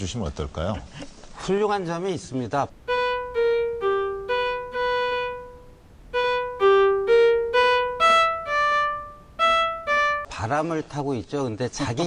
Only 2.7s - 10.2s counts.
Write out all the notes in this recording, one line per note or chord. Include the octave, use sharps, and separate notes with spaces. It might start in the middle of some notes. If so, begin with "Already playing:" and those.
B4
A#4
G4
B4
B4
B4
G4
A#4
B4
E5
D5
E5
D5